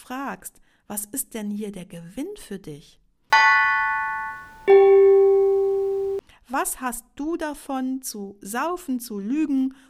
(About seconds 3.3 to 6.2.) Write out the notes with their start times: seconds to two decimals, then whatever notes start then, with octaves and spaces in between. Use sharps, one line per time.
3.33 A5 C#6 F#6 A6 B6
4.68 G4 G5